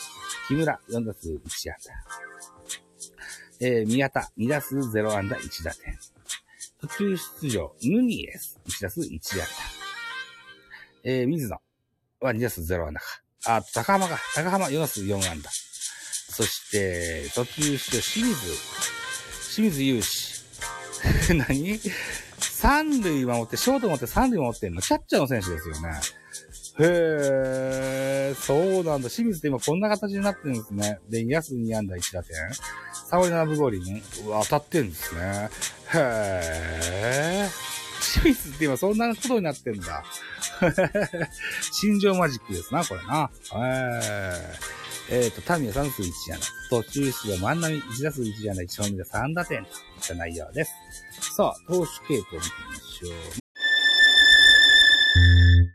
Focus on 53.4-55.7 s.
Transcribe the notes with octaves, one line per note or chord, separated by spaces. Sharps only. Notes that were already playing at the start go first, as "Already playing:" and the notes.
A6
F2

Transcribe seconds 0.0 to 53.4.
木村4打数1安打。えー、宮田2打数0安打1打点。途中出場、ヌニエス1打数1安打。えー、水野 は2打数0安打か。あ、高浜か。高浜4打数4安打。そして、途中出場、清水、清水雄志。何？三塁守って、ショート守って三塁守ってんの？キャッチャーの選手ですよね。へー、そうなんだ。清水って今こんな形になってるんですね。で、2打数2安打1打点。沙織七分五輪、当たってるんですね。へー。清水って今そんなことになってんだ。心情マジックですな、これな。えー、えっ、ー、と、タミヤ3数1じゃない。途中出場万波1打数1じゃない。1本目で3打点といっ た内容です。さあ、投手系統を見てみましょう。